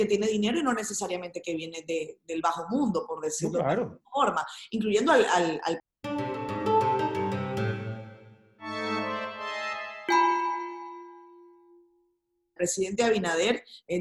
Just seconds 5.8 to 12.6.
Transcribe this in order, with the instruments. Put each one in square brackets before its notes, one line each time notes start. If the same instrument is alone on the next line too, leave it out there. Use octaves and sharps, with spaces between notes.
[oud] D4
C3
A3
G#2
A4
C3
D#4
G2
C3
A2
[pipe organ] G#2 A3 D#4 E5 A5 C#6
C5 D5 E5
G#4 D#5 E5 A5 C6
[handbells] F4 G#5 B5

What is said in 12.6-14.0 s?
presidente Abinader, eh,